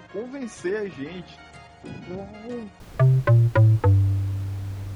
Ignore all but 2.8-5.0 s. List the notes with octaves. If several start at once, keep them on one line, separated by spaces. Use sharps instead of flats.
C3
A#2
A2
G2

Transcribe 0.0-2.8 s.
convencer a gente com,